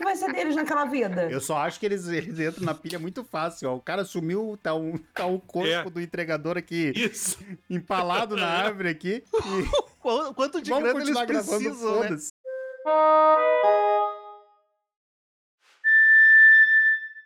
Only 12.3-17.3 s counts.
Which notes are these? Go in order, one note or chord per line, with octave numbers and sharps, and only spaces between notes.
C5
D#4 D#5
B4
G#4
A6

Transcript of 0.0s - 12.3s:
vai ser deles naquela vida? Eu só acho que eles, eles entram na pilha muito fácil, ó. O cara sumiu, tá, um, tá o corpo É. do entregador aqui Isso. empalado na árvore aqui. E Quanto de vamos grana eles precisam, né?